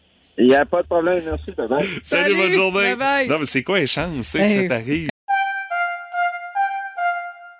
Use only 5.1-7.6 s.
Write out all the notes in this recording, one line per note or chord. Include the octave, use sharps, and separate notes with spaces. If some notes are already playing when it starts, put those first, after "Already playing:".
G5
F5
F5
G5
F5